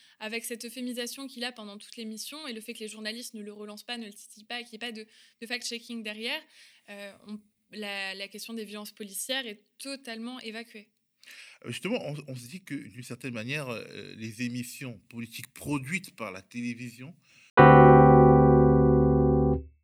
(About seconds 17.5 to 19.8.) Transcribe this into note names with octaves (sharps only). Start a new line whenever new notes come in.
D2 C4 F#4 G4 B4